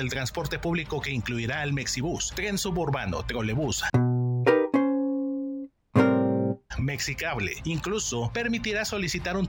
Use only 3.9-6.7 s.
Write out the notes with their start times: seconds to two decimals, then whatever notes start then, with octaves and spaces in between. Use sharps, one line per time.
3.94 B2
4.47 D#4 G4 A#4 B4
4.74 C#4 C5
5.96 A2 C3 G3 C4 A#4